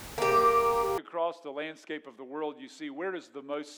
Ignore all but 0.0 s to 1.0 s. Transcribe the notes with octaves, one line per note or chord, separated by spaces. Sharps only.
A#3 G4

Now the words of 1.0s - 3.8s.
across the landscape of the world, you see where is the most